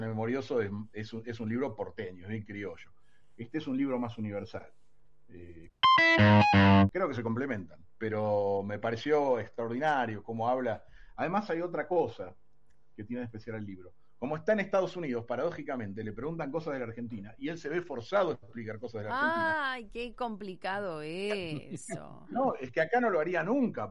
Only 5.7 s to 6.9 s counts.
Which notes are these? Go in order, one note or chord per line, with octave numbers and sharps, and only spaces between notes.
C6
E4
G#2
G#5
G2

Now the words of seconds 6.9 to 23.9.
creo que se complementan, pero me pareció extraordinario cómo habla. Además hay otra cosa que tiene de especial el libro. Como está en Estados Unidos, paradójicamente, le preguntan cosas de la Argentina y él se ve forzado a explicar cosas de la Argentina. Ay, qué complicado eso. no, es que acá no lo haría nunca,